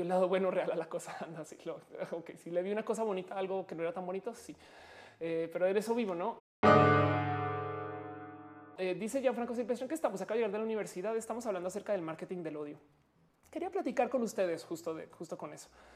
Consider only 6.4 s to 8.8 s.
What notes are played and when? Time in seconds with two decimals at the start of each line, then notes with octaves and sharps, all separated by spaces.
6.63 G#2 D3 D5 D#5 F#6